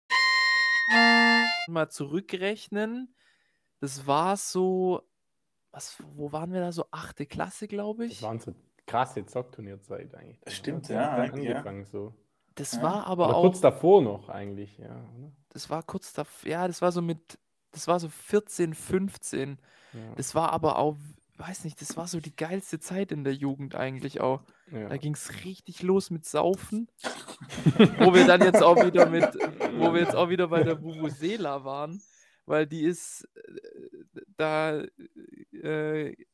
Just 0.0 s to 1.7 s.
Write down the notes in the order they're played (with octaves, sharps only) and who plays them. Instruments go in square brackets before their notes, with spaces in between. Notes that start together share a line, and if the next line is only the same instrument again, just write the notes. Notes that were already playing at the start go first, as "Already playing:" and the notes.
[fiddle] C6 [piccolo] A#6
[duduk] A#3 [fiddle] F5 [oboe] A5